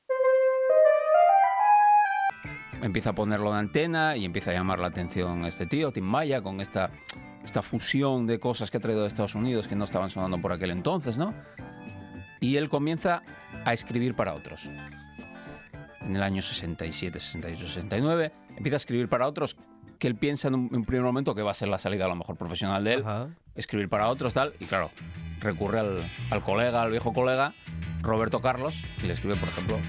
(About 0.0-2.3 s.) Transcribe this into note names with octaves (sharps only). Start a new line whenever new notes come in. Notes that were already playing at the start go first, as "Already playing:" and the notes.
C5
C5
D#5
D5
D#5
F5
G5
B5
G#5
G5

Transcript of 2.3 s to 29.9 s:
Empieza a ponerlo en antena y empieza a llamar la atención este tío, Tim Maya, con esta esta fusión de cosas que ha traído de Estados Unidos que no estaban sonando por aquel entonces, ¿no? Y él comienza a escribir para otros. En el año 67, 68, 69, empieza a escribir para otros que él piensa en un, en un primer momento que va a ser la salida a lo mejor profesional de él, escribir para otros, tal, y claro, recurre al, al colega, al viejo colega, Roberto Carlos, y le escribe, por ejemplo,